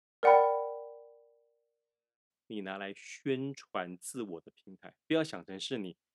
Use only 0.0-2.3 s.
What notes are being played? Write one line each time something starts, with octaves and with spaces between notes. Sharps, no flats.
A#4 D5 F#5 G5 B5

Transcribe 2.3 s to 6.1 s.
你拿来宣传自我的平台，不要想成是你